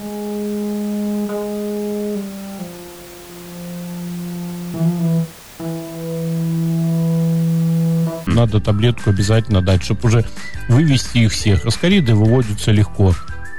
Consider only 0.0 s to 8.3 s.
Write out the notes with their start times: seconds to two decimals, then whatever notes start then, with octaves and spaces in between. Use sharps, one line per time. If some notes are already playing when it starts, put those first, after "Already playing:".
Already playing: G#3
1.29 G#3
2.15 G3
2.59 F3
4.74 E3
4.85 F3
4.98 E3
5.60 E3
8.07 E3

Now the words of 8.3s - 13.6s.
надо таблетку обязательно дать, чтобы уже вывести их всех. Аскариды выводятся легко.